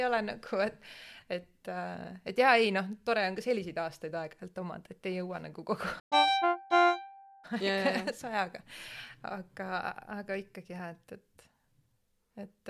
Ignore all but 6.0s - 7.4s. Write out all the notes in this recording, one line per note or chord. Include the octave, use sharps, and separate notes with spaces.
D4 G5
F4
F4 G5